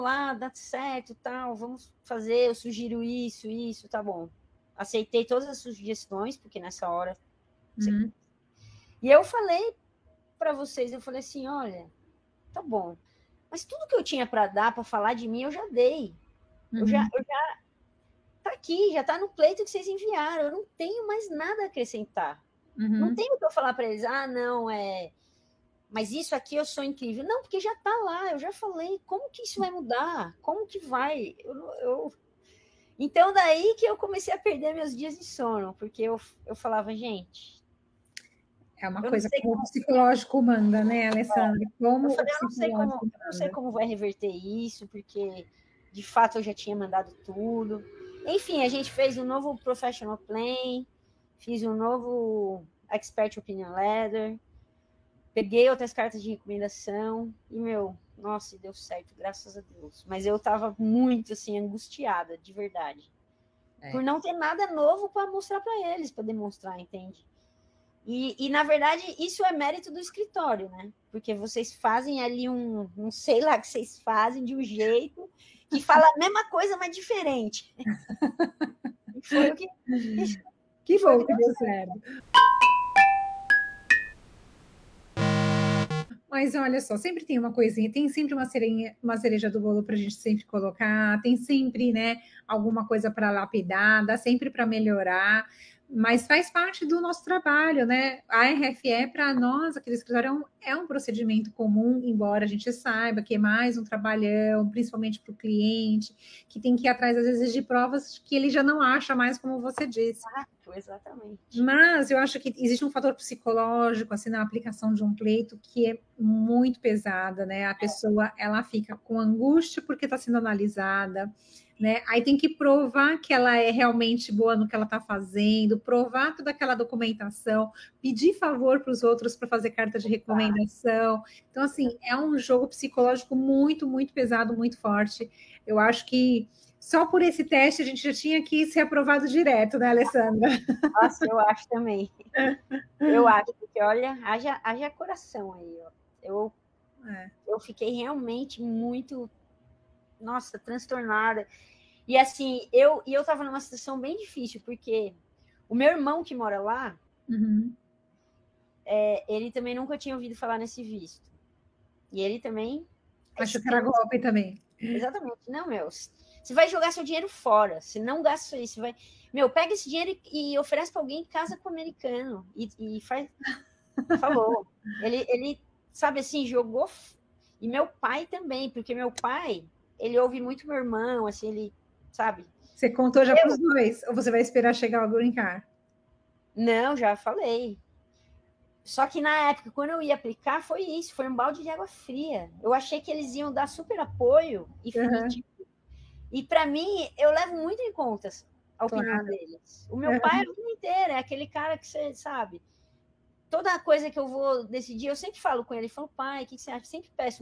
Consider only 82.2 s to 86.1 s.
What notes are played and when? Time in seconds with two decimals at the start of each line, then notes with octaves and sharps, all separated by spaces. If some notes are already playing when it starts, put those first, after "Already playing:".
82.34 B5 C6 G6
82.61 B5 D#7 E7
82.96 G5 A6 D7 E7
83.50 G#6
83.90 A6 A#6 D#7
85.17 A2 D#3 G#3
85.90 D#3